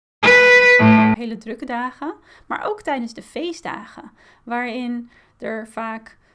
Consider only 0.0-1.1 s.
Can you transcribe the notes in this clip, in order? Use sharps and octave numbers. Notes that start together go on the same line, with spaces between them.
B4
A2